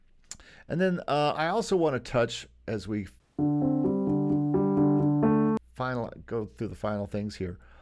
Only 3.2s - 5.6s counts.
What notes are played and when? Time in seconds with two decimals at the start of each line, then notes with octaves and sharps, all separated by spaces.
3.39 D3
3.62 C4
3.84 G3
4.07 D3
4.30 D3
4.54 G3
4.77 D3
5.00 D3
5.23 A3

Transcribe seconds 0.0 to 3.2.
And then uh, I also want to touch as we